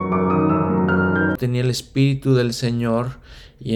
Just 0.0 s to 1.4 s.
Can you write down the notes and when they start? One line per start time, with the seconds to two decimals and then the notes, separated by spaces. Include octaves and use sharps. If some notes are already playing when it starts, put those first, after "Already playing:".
Already playing: F#2 F#3 C#6
0.12 F#2 D6
0.30 D#3 D#6
0.49 F#2 E6
0.69 F#3
0.88 F#2 F6
1.07 D#3
1.16 G6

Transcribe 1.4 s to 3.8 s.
tenía el espíritu del Señor y